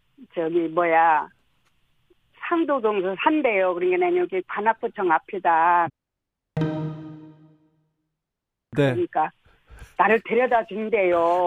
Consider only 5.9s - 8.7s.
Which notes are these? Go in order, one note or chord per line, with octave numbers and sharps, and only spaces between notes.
D#3 D#4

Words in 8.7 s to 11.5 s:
네. 그러니까 나를 데려다 준대요.